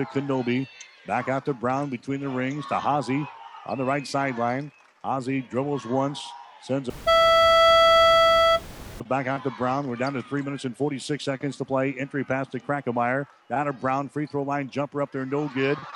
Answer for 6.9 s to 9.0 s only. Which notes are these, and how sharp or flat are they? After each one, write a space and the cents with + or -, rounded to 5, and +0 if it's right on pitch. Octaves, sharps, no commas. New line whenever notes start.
E5 +5